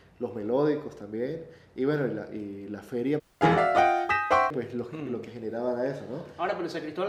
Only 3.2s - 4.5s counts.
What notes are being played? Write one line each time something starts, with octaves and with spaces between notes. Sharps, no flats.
E1 F2 E3 G#4 F5
F#4 D5 E5 F5
F4 D#5 F#5 G5
G#5 D#6 G6 A#6 B6 E7
C5 E5 F#5 G5 C6 C#6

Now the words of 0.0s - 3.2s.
los melódicos también. Y bueno, y la, y la feria,